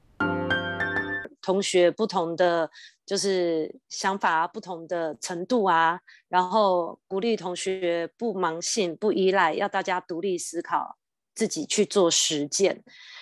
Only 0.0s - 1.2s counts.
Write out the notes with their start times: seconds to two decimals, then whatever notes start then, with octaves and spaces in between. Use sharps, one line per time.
0.20 G2 F3 C4 F6
0.50 G6
0.80 A6
0.96 A6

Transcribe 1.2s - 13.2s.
同学不同的就是想法，不同的程度啊，然后鼓励同学不盲信、不依赖，要大家独立思考，自己去做实践。